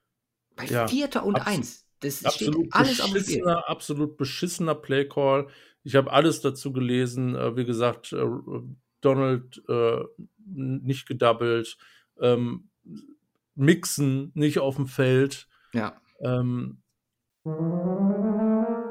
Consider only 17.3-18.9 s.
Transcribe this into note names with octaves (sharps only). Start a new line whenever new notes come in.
D#3
E3
F3
F#3
G3
G#3
A3
G#3
A3
A#3